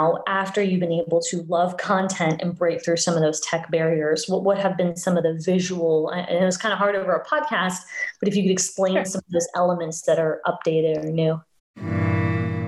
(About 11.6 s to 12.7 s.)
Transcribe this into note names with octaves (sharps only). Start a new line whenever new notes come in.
G2 A#2 E3